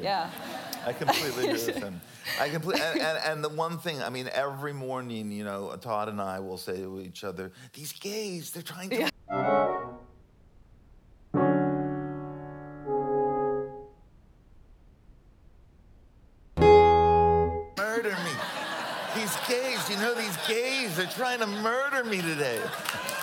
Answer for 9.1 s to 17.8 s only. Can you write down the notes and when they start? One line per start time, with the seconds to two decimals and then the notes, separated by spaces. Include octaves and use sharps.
9.30 C3 G3 D4 E5 F5
9.42 D3 G#3 C#4 E5 F#5
9.65 F#4 A#4
9.77 B2
11.34 D3 F#3 C#4
12.86 C#3 C4 G#4
16.57 E2 G#4